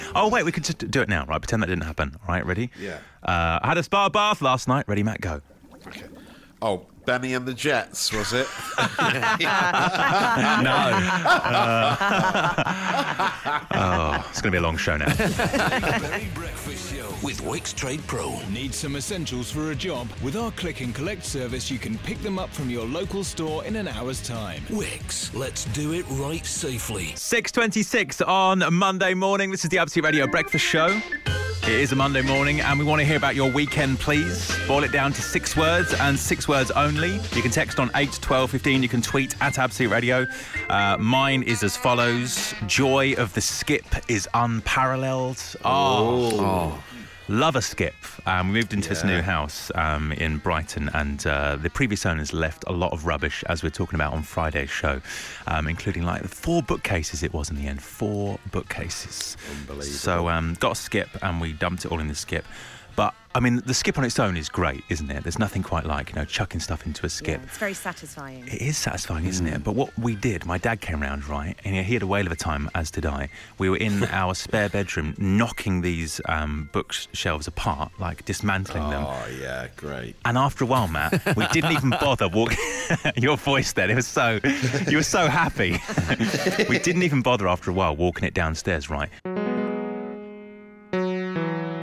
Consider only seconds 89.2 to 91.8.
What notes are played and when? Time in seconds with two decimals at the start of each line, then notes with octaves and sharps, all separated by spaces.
89.25 F#3
89.36 G#3
89.46 B3
89.57 G#3
89.68 G#3
90.93 F#3
91.36 E3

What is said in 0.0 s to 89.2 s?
Oh, wait, we could just do it now, right? Pretend that didn't happen. All right, ready? Yeah. Uh, I had a spa bath last night. Ready, Matt? Go. Okay. Oh, Benny and the Jets, was it? No. oh, it's going to be a long show now. Berry Breakfast Show with Wickes Trade Pro. Need some essentials for a job? With our click and collect service, you can pick them up from your local store in an hour's time. Wickes, let's do it right safely. 6.26 on Monday morning. This is the Absolute Radio Breakfast Show. It is a Monday morning, and we want to hear about your weekend, please. Boil it down to six words and six words only. You can text on 8 12 15. You can tweet at Absolute Radio. Uh, mine is as follows Joy of the skip is unparalleled. Oh. Love a skip. Um, we moved into this new house um, in Brighton, and uh, the previous owners left a lot of rubbish, as we are talking about on Friday's show, um, including like four bookcases. It was in the end, four bookcases. Unbelievable. So um, got a skip, and we dumped it all in the skip. But I mean, the skip on its own is great, isn't it? There's nothing quite like you know chucking stuff into a Yeah, skip. it's very satisfying. It is satisfying, isn't Mm. it? But what we did, my dad came round, right, and he had a whale of a time, as did I. We were in our spare bedroom knocking these um, bookshelves apart, like dismantling them. Oh, yeah, great. And after a while, Matt, we didn't even bother walking. Your voice then, it was so, you were so happy. we didn't even bother after a while walking it downstairs, right?